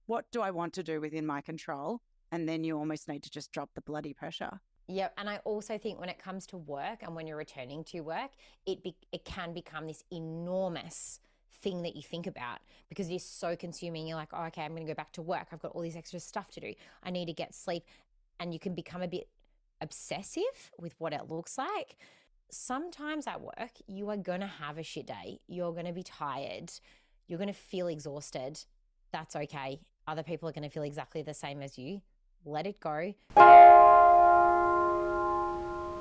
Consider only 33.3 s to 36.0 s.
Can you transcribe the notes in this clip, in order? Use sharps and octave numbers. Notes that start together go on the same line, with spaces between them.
F4 G#4 D#5 G#5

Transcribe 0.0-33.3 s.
what do I want to do within my control and then you almost need to just drop the bloody pressure. Yeah, and I also think when it comes to work and when you're returning to work, it be, it can become this enormous thing that you think about because it is so consuming. You're like, oh, okay, I'm going to go back to work. I've got all this extra stuff to do. I need to get sleep, and you can become a bit obsessive with what it looks like. Sometimes at work, you are going to have a shit day. You're going to be tired. You're going to feel exhausted. That's okay. Other people are going to feel exactly the same as you let it go.